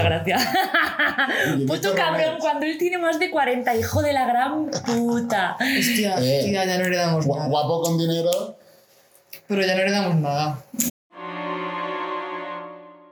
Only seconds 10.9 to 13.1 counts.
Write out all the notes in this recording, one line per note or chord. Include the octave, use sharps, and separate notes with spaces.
F3 D4 D#4 F#4 C#5 C6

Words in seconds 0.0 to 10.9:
gracia. Puto cabrón, cuando él tiene más de 40, hijo de la gran puta. Hostia, Eh. tía, ya no heredamos Gua- nada. Guapo con dinero. Pero ya no heredamos nada.